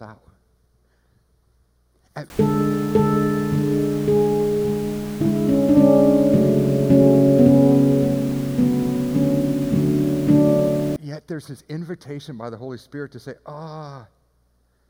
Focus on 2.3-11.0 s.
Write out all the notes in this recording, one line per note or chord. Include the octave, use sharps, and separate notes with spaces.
D3 G#3 A4
D3 G#3 A4
D3 G#3
D3 G#3 G#4
D3 G#3
D3 G#3 E4
C#4
D4
D3 G#3 C#4
C#3 F#3 A3
C#3 F#3 A3 C#4
B3
C#3 F#3 A3 C#4
C#3 F#3 A3
D3 F#3 A3 B3
D3 F#3 A3 C#4
D3 F#3 A3
D3 F#3 A3 D4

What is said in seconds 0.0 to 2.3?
out. And